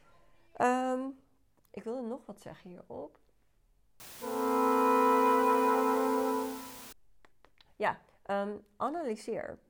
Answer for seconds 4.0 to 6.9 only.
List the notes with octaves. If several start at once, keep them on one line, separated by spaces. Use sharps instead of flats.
A#3 C4 A4 B4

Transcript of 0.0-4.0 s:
Um, ik wilde nog wat zeggen hierop.